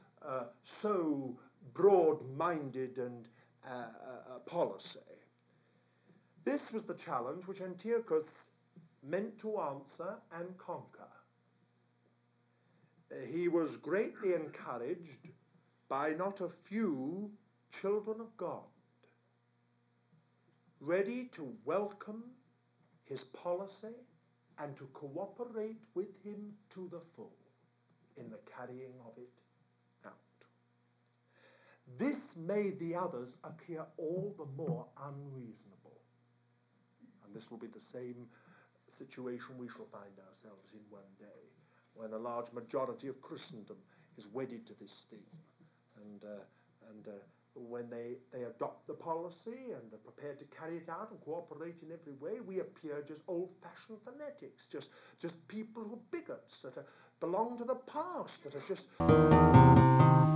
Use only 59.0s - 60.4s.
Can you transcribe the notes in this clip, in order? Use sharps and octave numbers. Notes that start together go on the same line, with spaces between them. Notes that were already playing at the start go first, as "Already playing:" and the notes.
Already playing: E2
D#3
E2
C3
C3
D#3